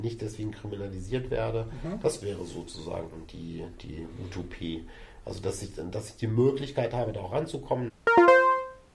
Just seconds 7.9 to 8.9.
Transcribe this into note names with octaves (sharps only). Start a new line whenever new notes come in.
A#4
F4
C5
C5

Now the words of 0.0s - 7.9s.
nicht deswegen kriminalisiert werde. Mhm. Das wäre sozusagen die, die Utopie. Also, dass ich, dass ich die Möglichkeit habe, da auch ranzukommen